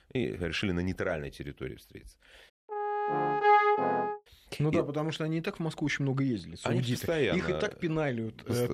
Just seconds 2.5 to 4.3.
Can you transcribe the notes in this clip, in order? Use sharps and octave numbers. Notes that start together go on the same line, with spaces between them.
G#4
D2 D3 F3
G#4
F2 C3 G#3 B3 G#4